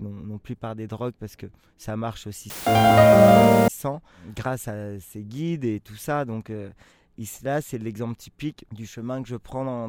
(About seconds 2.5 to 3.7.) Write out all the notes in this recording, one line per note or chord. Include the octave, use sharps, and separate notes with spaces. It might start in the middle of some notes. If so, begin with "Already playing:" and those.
A2 F5
G5
F5
A2
D#5
G3
F5
A#3